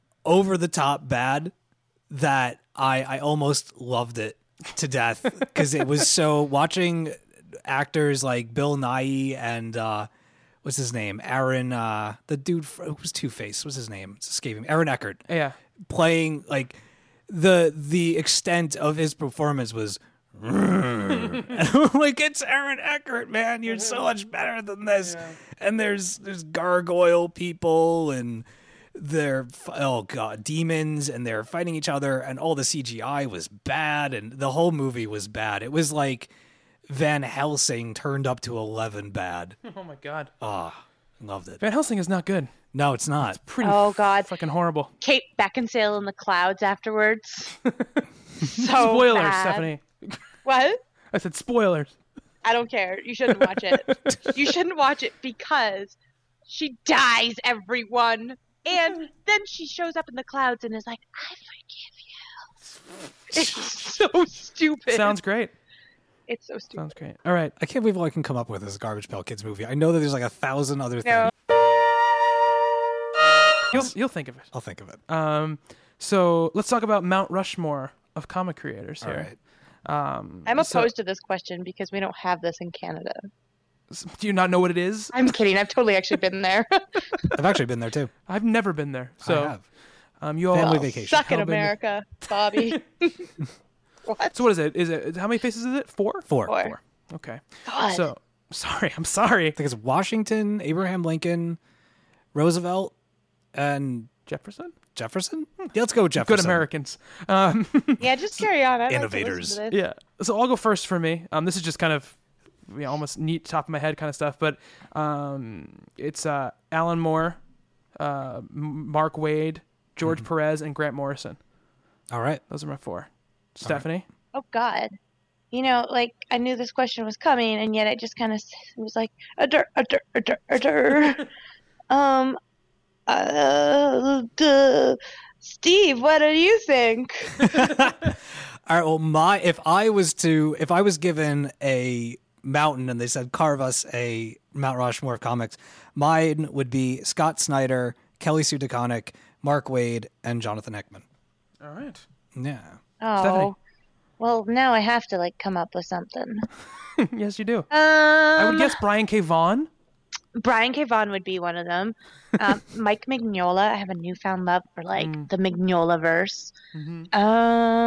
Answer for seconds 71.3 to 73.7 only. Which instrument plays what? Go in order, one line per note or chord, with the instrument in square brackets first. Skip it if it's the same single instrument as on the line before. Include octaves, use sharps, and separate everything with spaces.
[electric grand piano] A#4 D5 [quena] A#5
[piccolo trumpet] D#5 [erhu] F6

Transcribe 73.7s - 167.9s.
You'll things. you'll think of it. I'll think of it. Um so let's talk about Mount Rushmore of comic creators All here. right. Um I'm so- opposed to this question because we don't have this in Canada. do you not know what it is? I'm kidding. I've totally actually been there. I've actually been there too. I've never been there. So I have. Um, you all Family vacation. Suck in Hellbender- America, Bobby. what? So what is it? Is it how many faces is it? Four. Four. Four. Four. Okay. God. So sorry. I'm sorry. I think it's Washington, Abraham Lincoln, Roosevelt, and Jefferson. Jefferson. Yeah, let's go with Jefferson. Good Americans. Um, yeah, just carry on. I'd like to Innovators. listen to this. yeah. So I'll go first for me. Um, this is just kind of you know, almost neat top of my head kind of stuff, but um, it's uh, Alan Moore, uh, Mark Waid, George Mm-hmm. Perez, and Grant Morrison. All right. Those are my four. Stephanie. Oh God. You know, like I knew this question was coming, and yet I just kind of was like, a dur, a dur, a dur, a dur. um, uh, duh. Steve, what do you think? All right. Well, my if I was to if I was given a mountain and they said carve us a Mount Rushmore of comics, mine would be Scott Snyder, Kelly Sue DeConnick, Mark Waid, and Jonathan Hickman. All right. Yeah. Oh, Stephanie. Well, now I have to like come up with something. yes, you do. Um, I would guess Brian K. Vaughan. Brian K. Vaughan would be one of them. Um, Mike Mignola, I have a newfound love for like the Mignola verse.